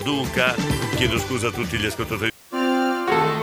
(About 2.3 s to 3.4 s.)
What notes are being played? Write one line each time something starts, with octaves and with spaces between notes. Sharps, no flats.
C4 F4 D5 F6
D#3 A3 F#4 G#4 A4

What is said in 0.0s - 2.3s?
Duca, chiedo scusa a tutti gli ascoltatori